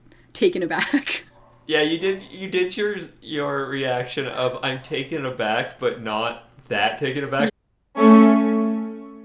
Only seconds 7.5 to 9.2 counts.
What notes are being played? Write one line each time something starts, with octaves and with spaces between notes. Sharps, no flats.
A3 C#4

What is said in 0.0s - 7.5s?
taken aback. Yeah, you did. You did your your reaction of I'm taken aback, but not that taken aback.